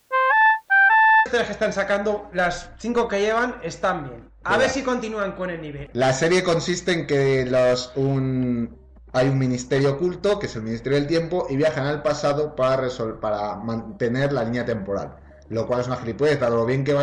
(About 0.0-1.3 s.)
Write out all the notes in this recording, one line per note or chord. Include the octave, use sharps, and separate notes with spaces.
C5
A5
G5
A5